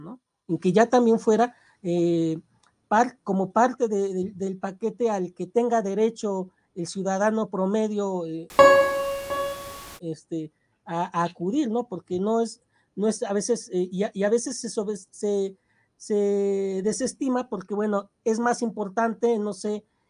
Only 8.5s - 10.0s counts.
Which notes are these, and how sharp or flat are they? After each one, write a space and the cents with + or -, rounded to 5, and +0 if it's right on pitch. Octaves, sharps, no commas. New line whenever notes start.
C#5 +0
C#5 +15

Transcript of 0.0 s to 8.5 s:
¿no? En que ya también fuera eh, par, como parte de, de, del paquete al que tenga derecho el ciudadano promedio, eh,